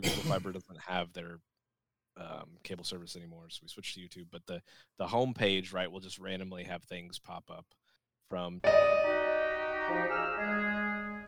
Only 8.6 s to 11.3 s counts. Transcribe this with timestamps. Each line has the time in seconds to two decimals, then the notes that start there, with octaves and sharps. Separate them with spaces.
8.64 D5 D#5
9.04 D#4 F#4 G4
9.89 F3 D#4 G4
10.09 G#4 E6 F6
10.36 G#3 G#4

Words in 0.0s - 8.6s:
Google Fiber doesn't have their um, cable service anymore, so we switched to YouTube. But the the home page, right, will just randomly have things pop up from